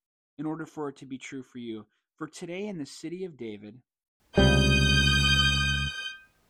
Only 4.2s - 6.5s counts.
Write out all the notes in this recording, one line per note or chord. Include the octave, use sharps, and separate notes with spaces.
C#2 C3 G3 D#6 G6